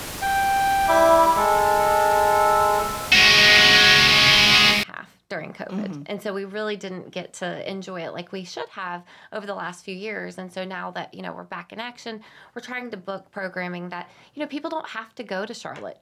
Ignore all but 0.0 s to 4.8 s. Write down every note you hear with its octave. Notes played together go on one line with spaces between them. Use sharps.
G5
G3 E4 E5 D6
G#3 A4
G#3 F#4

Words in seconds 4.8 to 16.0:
half during covid. Mm-hmm. And so we really didn't get to enjoy it like we should have over the last few years. And so now that you know we're back in action we're trying to book programming that you know people don't have to go to charlotte